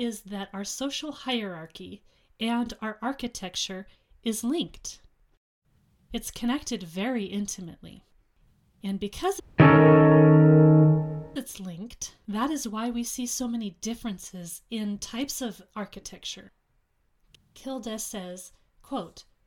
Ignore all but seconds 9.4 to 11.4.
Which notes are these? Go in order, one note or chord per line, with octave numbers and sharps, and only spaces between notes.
D#3 F#3 C#4 A4 A#4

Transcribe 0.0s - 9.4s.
is that our social hierarchy and our architecture is linked. It's connected very intimately. And because